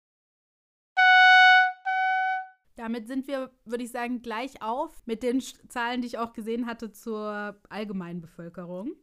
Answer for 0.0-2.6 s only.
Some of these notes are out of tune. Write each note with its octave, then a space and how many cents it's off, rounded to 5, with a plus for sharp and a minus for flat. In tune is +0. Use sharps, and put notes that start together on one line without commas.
F#5 +0
F#5 +30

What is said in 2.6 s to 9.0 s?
Damit sind wir, würde ich sagen, gleich auf mit den Zahlen, die ich auch gesehen hatte zur allgemeinen Bevölkerung.